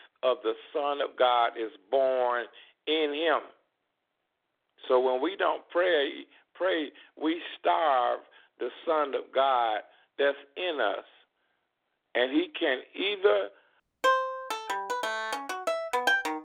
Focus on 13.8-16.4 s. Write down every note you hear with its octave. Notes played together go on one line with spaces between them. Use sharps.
C5
A4
G3
B4
A3
C#4
F#4
E5
B3
G5
D#3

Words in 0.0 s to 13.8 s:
of the Son of God is born in him. So when we don't pray, pray, we starve the Son of God that's in us. And he can either